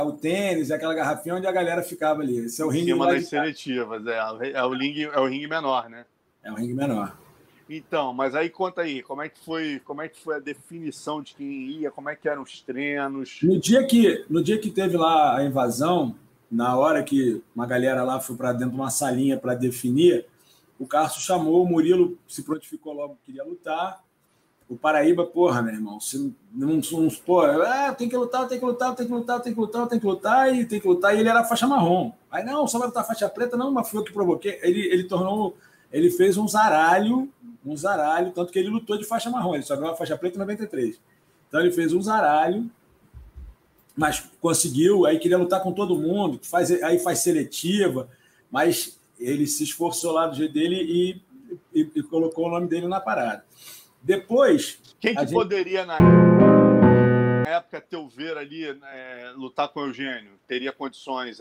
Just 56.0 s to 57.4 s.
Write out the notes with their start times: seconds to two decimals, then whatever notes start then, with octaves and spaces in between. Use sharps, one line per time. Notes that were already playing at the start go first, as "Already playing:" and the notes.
Already playing: B2 F3 G#3
56.37 G3 C4 D#4
56.82 B2